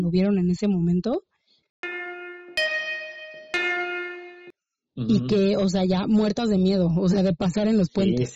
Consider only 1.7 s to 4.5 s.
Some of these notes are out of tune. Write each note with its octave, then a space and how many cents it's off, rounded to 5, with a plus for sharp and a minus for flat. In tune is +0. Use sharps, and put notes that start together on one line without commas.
F4 +25
D#5 +0
F4 +25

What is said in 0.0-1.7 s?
lo vieron en ese momento,